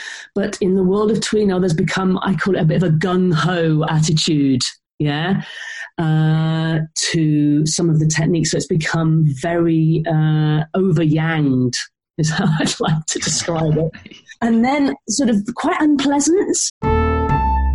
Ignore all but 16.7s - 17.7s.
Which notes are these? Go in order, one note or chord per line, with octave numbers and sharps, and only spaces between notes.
D#1 A4
C2 A5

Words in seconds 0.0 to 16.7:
but in the world of Tuina, there's become, I call it a bit of a gung ho attitude, yeah, uh, to some of the techniques. So it's become very uh, over yanged, is how I'd like to describe it. And then sort of quite unpleasant